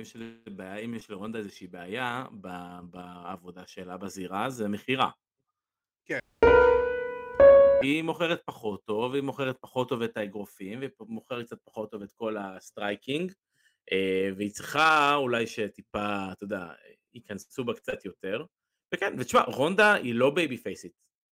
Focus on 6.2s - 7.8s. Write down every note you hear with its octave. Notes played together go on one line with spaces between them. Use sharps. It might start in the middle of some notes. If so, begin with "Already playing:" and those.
A#4
B4
C#5